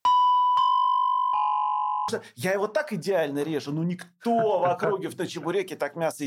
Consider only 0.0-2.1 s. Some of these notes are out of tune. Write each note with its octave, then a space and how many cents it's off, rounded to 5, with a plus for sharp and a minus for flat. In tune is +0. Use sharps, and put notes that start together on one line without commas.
B5 +10
C6 -5
G#5 +30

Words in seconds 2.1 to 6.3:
что я его так идеально режу, ну никто кто в округе в чебуреке так мясо